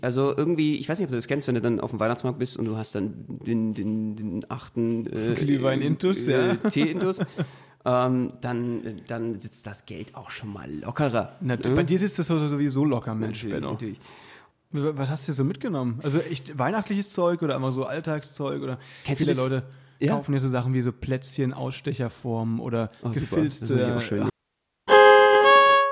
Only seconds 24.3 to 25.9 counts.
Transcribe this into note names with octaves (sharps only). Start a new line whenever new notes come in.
G#4 C5
C#5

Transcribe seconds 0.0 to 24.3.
Also irgendwie, ich weiß nicht, ob du das kennst, wenn du dann auf dem Weihnachtsmarkt bist und du hast dann den, den, den achten äh, Glühwein-Intus, äh, ja. Tee-Intus. ähm, dann, dann sitzt das Geld auch schon mal lockerer. Na, Ne? Bei dir sitzt das so- sowieso locker, Mensch, Natürlich, Benno. natürlich. Was hast du so mitgenommen? Also echt weihnachtliches Zeug oder einfach so Alltagszeug oder Kennst du viele das? Leute Ja. kaufen ja so Sachen wie so Plätzchen, Ausstecherformen oder Oh, gefilzte schön?